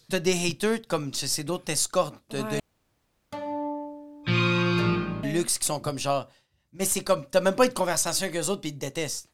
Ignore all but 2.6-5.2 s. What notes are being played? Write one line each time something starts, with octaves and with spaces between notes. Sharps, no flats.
D4
A#2 F3 C5 C#6 D#6
A1 D#3 G3 G#3